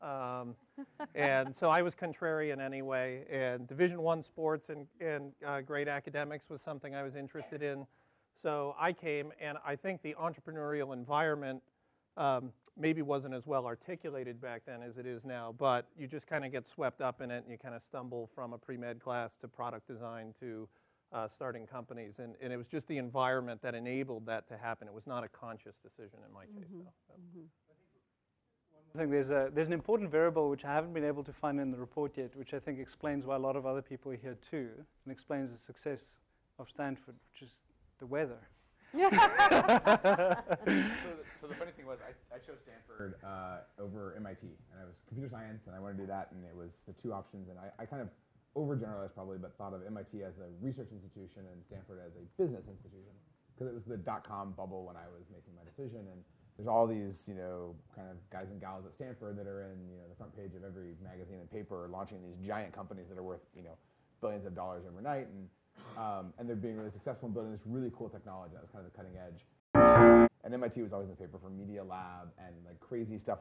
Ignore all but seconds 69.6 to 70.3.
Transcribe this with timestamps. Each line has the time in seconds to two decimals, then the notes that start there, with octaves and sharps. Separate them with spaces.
69.75 A#1
69.95 A#2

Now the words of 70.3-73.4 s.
And MIT was always in the paper for Media Lab and like crazy stuff